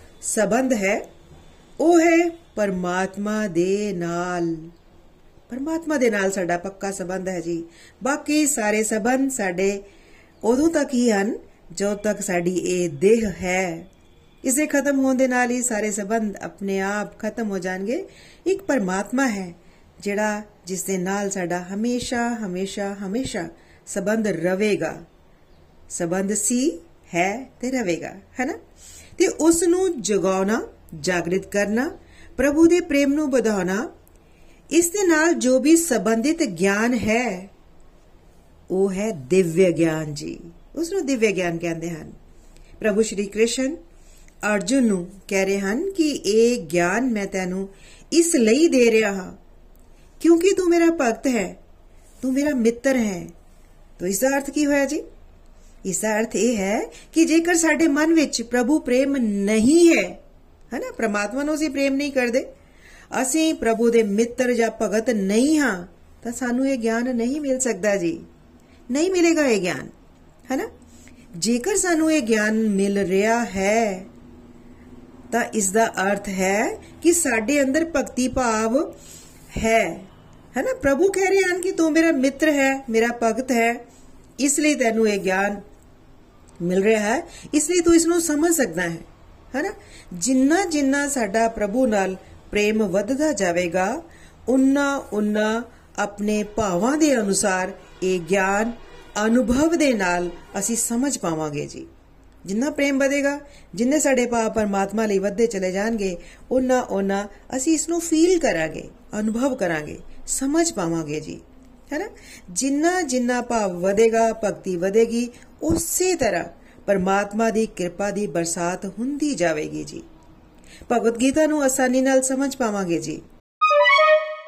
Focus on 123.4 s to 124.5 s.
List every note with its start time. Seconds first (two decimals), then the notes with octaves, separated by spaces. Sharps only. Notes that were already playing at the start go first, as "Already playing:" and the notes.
123.61 D#6
123.70 D5
123.79 B5
123.89 C#6
123.98 D#5